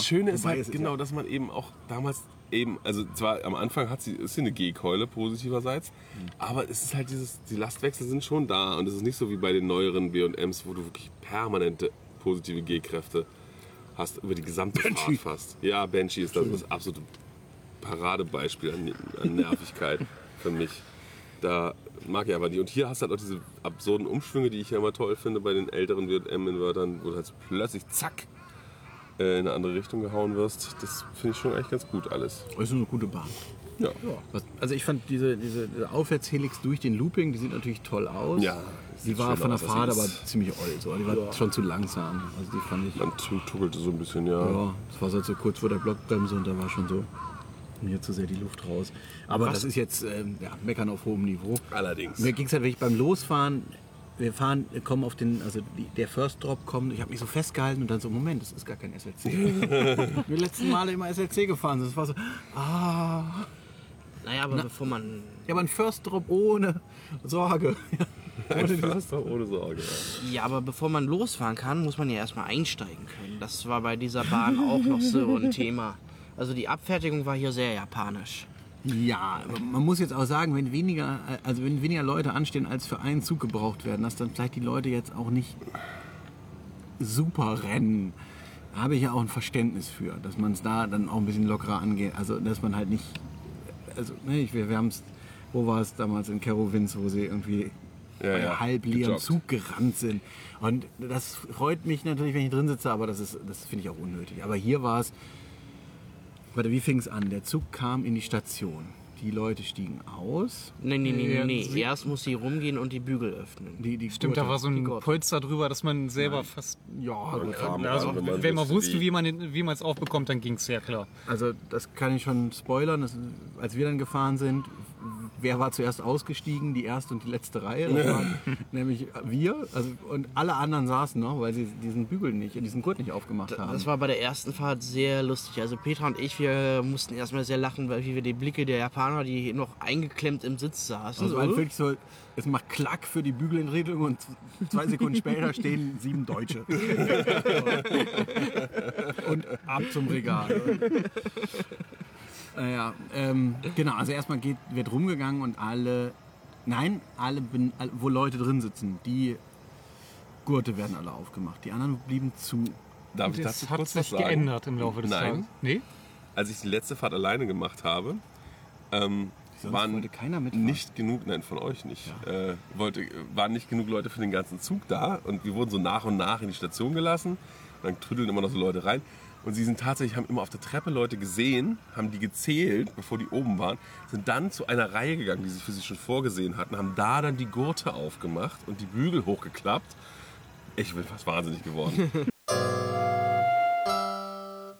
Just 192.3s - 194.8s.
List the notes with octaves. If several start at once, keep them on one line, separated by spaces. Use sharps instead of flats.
B1 G#2 D5
F5
G3 E5